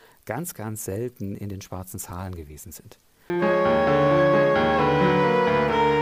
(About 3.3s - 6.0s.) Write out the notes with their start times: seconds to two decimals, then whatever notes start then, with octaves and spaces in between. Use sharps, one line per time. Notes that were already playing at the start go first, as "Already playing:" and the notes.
Already playing: F3
3.42 G#3 C#5
3.65 D#2
3.87 D3
4.11 F3
4.33 G#3
4.55 D#2
4.79 D3 B4
5.01 F#3
5.24 A#3
5.47 D2
5.70 D3 A#4